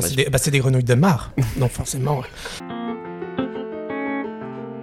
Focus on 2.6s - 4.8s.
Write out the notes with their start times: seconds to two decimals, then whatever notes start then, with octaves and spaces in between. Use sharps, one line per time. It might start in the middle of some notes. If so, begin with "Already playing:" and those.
Already playing: F3 C4
2.70 F3 A#3
2.88 A4
3.05 F3
3.22 F#4
3.39 A3 C4
3.55 A3 C4
3.72 D#4
3.89 A3 C#4
4.06 A3
4.24 A3
4.41 C3
4.57 A#3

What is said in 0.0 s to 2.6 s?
C'est des, bah, c'est des grenouilles de mar. Non, forcément.